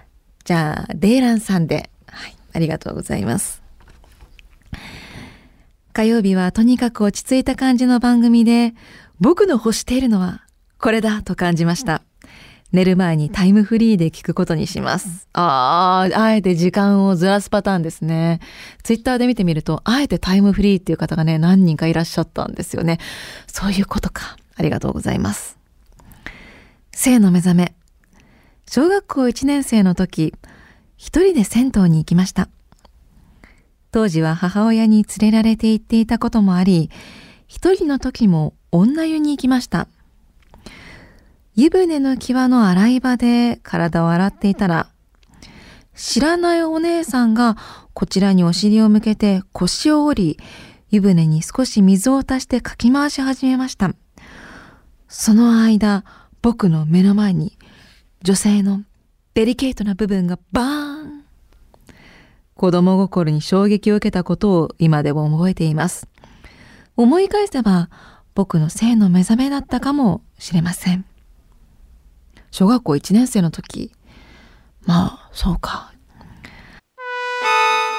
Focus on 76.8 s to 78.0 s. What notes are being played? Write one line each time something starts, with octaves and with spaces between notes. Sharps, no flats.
B4
A4 D#6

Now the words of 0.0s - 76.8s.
じゃあ、デーランさんで。はい。ありがとうございます。火曜日はとにかく落ち着いた感じの番組で、僕の欲しているのはこれだと感じました。寝る前にタイムフリーで聞くことにします。ああ、あえて時間をずらすパターンですね。ツイッターで見てみると、あえてタイムフリーっていう方がね、何人かいらっしゃったんですよね。そういうことか。ありがとうございます。性の目覚め。小学校1年生の時、一人で銭湯に行きました。当時は母親に連れられて行っていたこともあり、一人の時も女湯に行きました。湯船の際の洗い場で体を洗っていたら、知らないお姉さんがこちらにお尻を向けて腰を折り、湯船に少し水を足してかき回し始めました。その間、僕の目の前に女性のデリケートな部分がバーン子供心に衝撃を受けたことを今でも覚えています。思い返せば僕の性の目覚めだったかもしれません。小学校1年生の時。まあ、そうか。